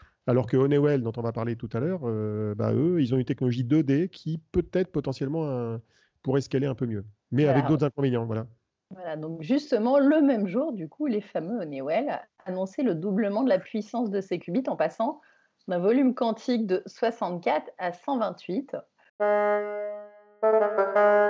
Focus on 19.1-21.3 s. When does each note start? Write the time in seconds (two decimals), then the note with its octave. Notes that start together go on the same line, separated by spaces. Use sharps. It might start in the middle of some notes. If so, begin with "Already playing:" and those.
19.20 G#3
20.42 A3
20.53 A3
20.60 G#3
20.78 G3
20.95 G#3